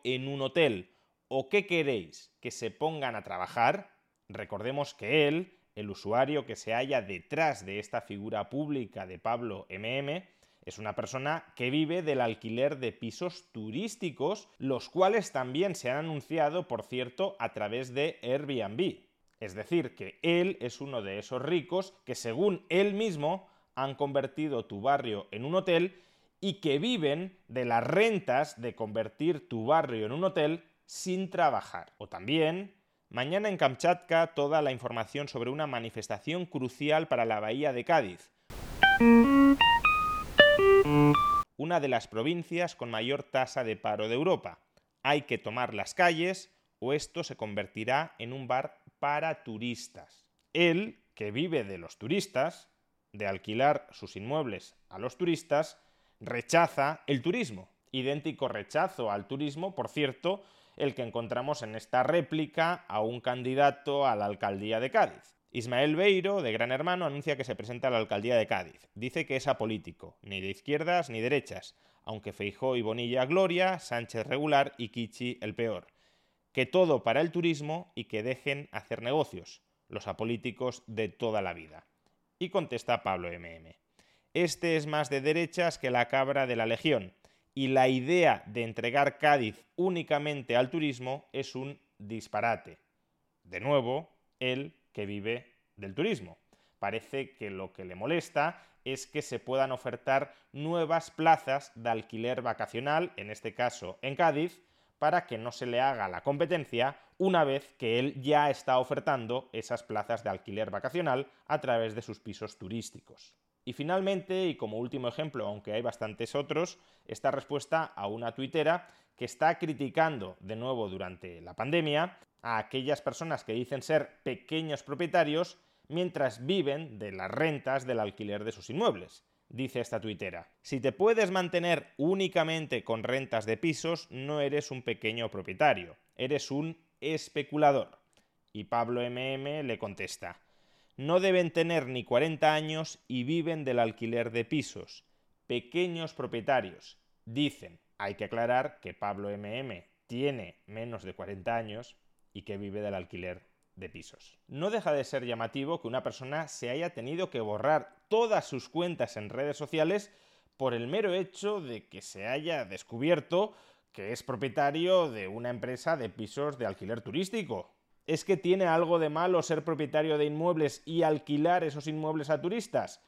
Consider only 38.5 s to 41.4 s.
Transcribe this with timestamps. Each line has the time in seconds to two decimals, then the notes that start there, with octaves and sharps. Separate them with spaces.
38.83 G5
39.00 A#3
39.24 C#4
39.61 A#5
39.85 D#6
40.40 D5
40.59 G4
40.85 D3
41.15 D6